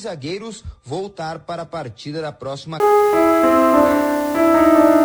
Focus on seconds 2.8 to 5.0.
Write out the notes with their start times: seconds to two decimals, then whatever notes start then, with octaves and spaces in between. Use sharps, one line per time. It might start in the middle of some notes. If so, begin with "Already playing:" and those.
Already playing: G#4
3.13 E4
3.43 C4
3.73 D4
4.35 E4
4.54 D#4
4.75 D4